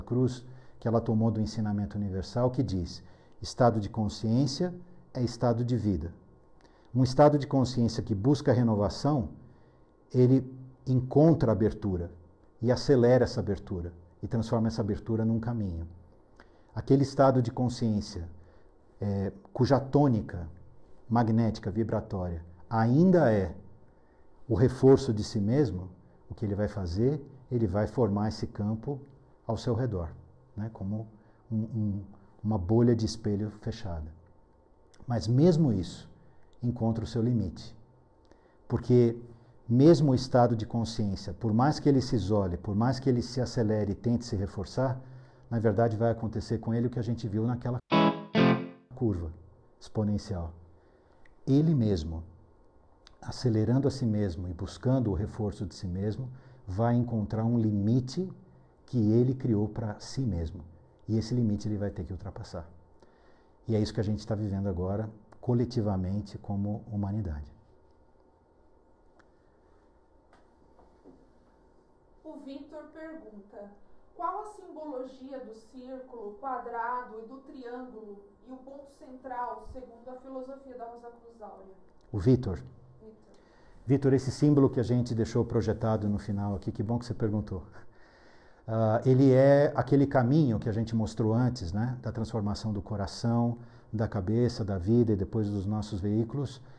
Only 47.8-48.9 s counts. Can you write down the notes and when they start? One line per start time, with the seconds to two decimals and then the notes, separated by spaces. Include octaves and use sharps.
47.92 E3 G#3 C#4 E4
48.35 C3 F3 A3